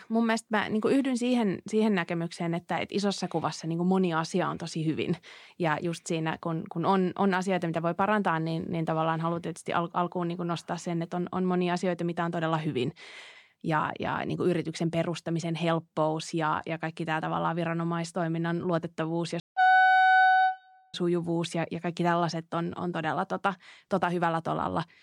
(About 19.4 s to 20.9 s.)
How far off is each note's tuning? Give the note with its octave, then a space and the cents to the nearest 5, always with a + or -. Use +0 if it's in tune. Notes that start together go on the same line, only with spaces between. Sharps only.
F#5 +25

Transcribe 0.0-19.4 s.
Mun mielestä mä niin yhdyn siihen, siihen näkemykseen, että, että isossa kuvassa niin moni asia on tosi hyvin. Ja just siinä, kun, kun on, on asioita, mitä voi parantaa, niin, niin tavallaan haluan tietysti al, alkuun niin nostaa sen, että on, on monia asioita, mitä on todella hyvin ja, ja niin kuin yrityksen perustamisen helppous ja, ja kaikki tämä tavallaan viranomaistoiminnan luotettavuus ja